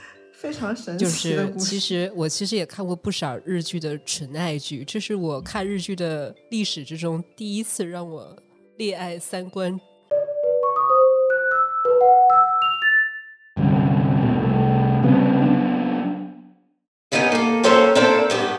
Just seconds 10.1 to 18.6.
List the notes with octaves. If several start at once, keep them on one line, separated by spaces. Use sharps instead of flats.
D5
B4
C#6
D#6
C5
F#6
E6
B4
F#5
E6
F7
A6
G1 C2 F#2
B1 E2 B2 A3
C2 A3
C#3 G3 B3 C4
F#3 B3 D4
G2 D#3 B3 D#4 B4 G#5
A#3 A4
A#3 C#4 A4 C5 C#5 G5
A#3 C4 D4 E4 A4 C5
G2 B3 G4